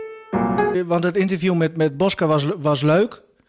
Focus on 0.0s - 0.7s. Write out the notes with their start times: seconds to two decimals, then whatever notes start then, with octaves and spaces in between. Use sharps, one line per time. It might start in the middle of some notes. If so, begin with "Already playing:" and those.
Already playing: A4
0.33 C2 A#2 F#3 A#3
0.58 G#4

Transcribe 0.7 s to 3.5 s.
want het interview met, met Bosca was, was leuk.